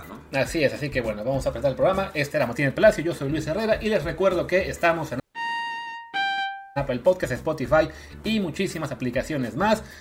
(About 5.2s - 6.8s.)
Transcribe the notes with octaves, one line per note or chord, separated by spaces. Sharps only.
A#5
G5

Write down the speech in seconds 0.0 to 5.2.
¿no? Así es, así que bueno, vamos a apretar el programa. Este era Martín El Palacio, yo soy Luis Herrera y les recuerdo que estamos en